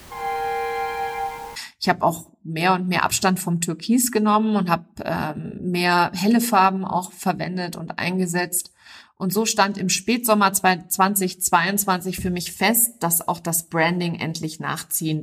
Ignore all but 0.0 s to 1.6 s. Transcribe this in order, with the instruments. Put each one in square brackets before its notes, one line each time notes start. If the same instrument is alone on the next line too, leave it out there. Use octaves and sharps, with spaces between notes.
[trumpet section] A#4 G5 G#5 C6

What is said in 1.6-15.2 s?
Ich habe auch mehr und mehr Abstand vom Türkis genommen und habe ähm, mehr helle Farben auch verwendet und eingesetzt. Und so stand im Spätsommer 2022 für mich fest, dass auch das Branding endlich nachziehen